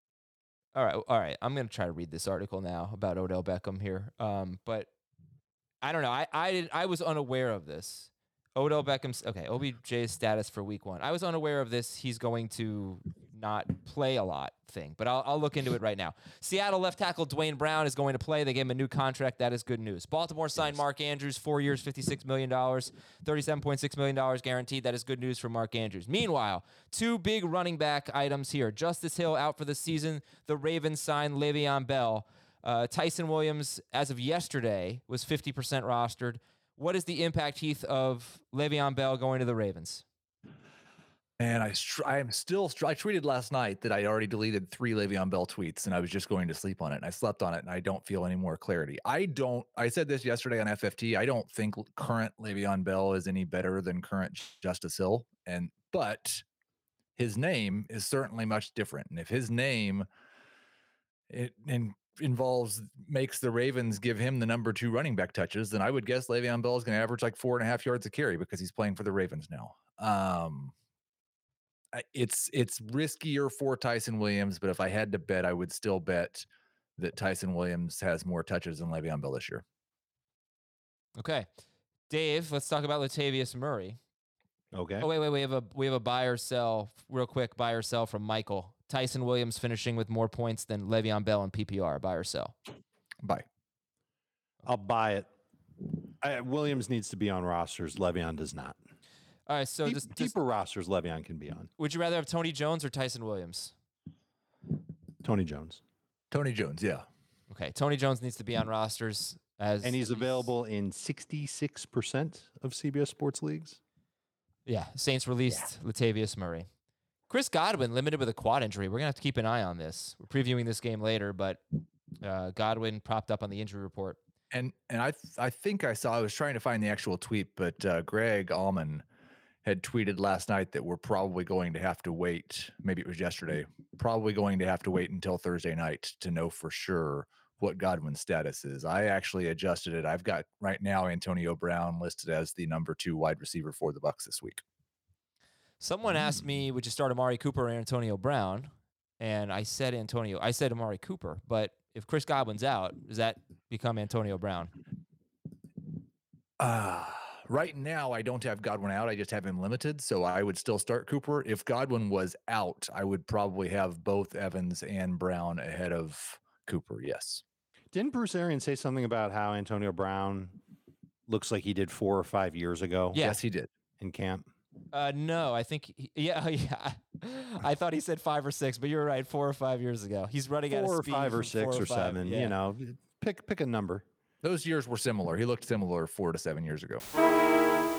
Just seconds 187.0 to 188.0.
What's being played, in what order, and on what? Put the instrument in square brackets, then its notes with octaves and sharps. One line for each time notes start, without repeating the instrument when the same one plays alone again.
[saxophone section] D#3 A#3 E4 G#4